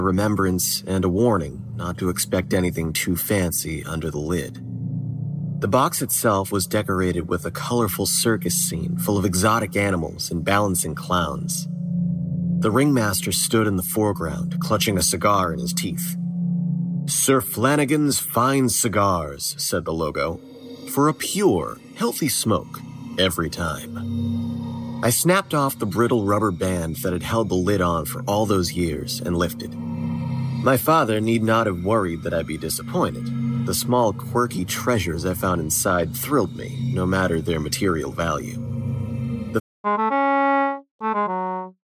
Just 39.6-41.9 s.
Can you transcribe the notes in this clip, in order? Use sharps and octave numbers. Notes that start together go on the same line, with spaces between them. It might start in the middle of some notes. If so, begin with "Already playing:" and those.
G#3
A3
C#4
A3
G#3
F#3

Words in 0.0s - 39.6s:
remembrance and a warning not to expect anything too fancy under the lid. The box itself was decorated with a colorful circus scene full of exotic animals and balancing clowns. The ringmaster stood in the foreground, clutching a cigar in his teeth. Sir Flanagan's Fine Cigars, said the logo, for a pure, healthy smoke every time. I snapped off the brittle rubber band that had held the lid on for all those years and lifted. My father need not have worried that I'd be disappointed. The small, quirky treasures I found inside thrilled me, no matter their material value. The